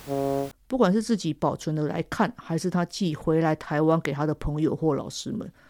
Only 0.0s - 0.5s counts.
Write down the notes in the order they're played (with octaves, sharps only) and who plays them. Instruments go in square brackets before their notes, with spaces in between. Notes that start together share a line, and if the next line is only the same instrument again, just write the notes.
[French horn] C#3